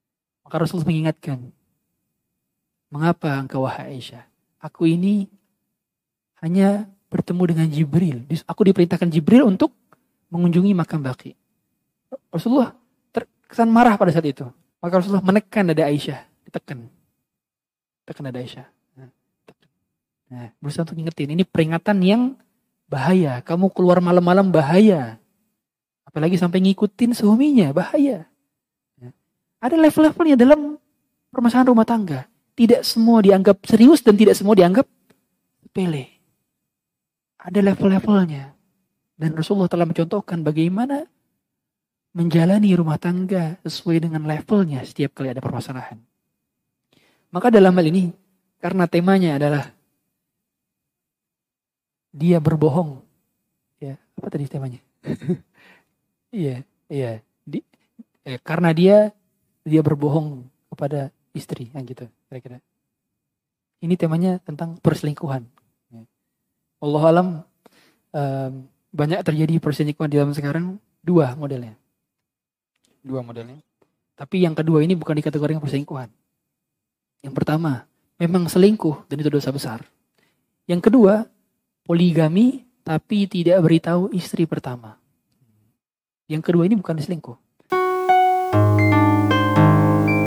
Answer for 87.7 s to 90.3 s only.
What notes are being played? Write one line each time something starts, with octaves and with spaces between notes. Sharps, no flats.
F#4
F#5
G#2
C7
D4
C5
G#1
D7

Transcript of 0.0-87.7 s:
Maka Rasulullah mengingatkan, Mengapa engkau wahai Aisyah? Aku ini hanya bertemu dengan Jibril. Aku diperintahkan Jibril untuk mengunjungi makam Baki. Rasulullah terkesan marah pada saat itu. Maka Rasulullah menekan dada Aisyah, ditekan. Tekan dada Aisyah. Nah, nah, berusaha untuk ngingetin. Ini peringatan yang bahaya. Kamu keluar malam-malam bahaya. Apalagi sampai ngikutin suaminya, bahaya. Nah, ada level-levelnya dalam permasalahan rumah tangga. Tidak semua dianggap serius dan tidak semua dianggap sepele. Ada level-levelnya. Dan Rasulullah telah mencontohkan bagaimana menjalani rumah tangga sesuai dengan levelnya setiap kali ada permasalahan. Maka dalam hal ini, karena temanya adalah dia berbohong. Ya, apa tadi temanya? iya, iya. Di, eh, karena dia dia berbohong kepada istri, yang gitu kira-kira. Ini temanya tentang perselingkuhan. Ya. Allah alam um, banyak terjadi perselingkuhan di zaman sekarang dua modelnya. Dua modelnya. Tapi yang kedua ini bukan dikategorikan perselingkuhan. Yang pertama, memang selingkuh dan itu dosa besar. Yang kedua, poligami tapi tidak beritahu istri pertama. Yang kedua ini bukan selingkuh.